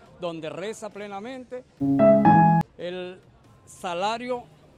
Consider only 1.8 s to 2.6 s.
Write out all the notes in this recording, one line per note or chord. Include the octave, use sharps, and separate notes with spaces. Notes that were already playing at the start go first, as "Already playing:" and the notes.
Already playing: C#3
G#3 E5
E3 G#5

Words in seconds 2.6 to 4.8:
el salario